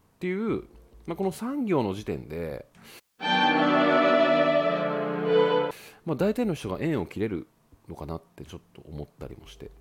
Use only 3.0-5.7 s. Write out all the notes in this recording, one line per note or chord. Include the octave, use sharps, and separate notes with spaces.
D#3 F#3 B3 D4 G5 A5
D5 E5
D3 F3 G#3
A4 B4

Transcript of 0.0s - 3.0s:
ていう、まあ、この産業の時点で、